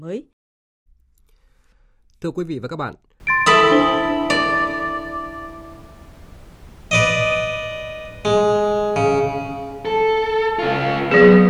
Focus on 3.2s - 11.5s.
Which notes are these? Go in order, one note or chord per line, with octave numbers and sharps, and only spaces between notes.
C6 A6 D7
E4 A4 B5 D#6
D4 C5 G7
D5
B4 D5 D#5
G#3
C#3
A4
C#3 F4
F#3 B3 G#4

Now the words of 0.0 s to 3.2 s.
mới. Thưa quý vị và các bạn,